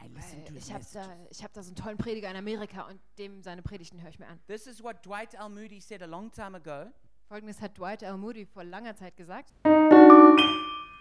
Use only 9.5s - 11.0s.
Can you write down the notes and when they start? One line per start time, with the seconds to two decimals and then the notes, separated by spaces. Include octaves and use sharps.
9.65 D#4
9.91 D4 D#4 F#4
10.10 D6
10.38 D#7 G7